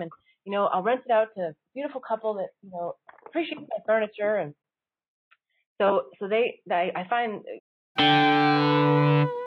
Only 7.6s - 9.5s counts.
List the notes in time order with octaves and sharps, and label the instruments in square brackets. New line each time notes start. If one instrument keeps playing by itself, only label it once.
[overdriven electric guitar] D3 [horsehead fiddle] G5
[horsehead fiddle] B4